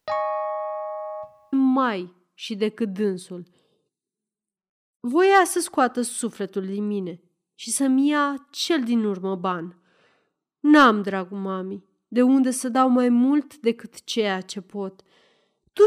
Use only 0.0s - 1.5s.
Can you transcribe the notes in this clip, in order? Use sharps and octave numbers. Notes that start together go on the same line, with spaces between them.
D#5 G#5 C#6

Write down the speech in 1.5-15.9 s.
mai și decât dânsul. Voia să scoată sufletul din mine și să-mi ia cel din urmă ban. N-am, dragul mami, de unde să dau mai mult decât ceea ce pot. Tu